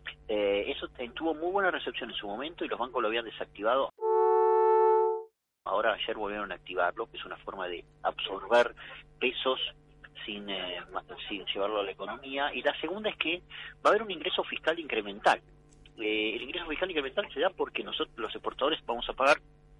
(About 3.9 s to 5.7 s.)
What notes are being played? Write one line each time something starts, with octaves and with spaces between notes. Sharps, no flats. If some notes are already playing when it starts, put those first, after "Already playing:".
F#4 A4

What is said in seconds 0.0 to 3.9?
Eh, eso tuvo muy buena recepción en su momento y los bancos lo habían desactivado,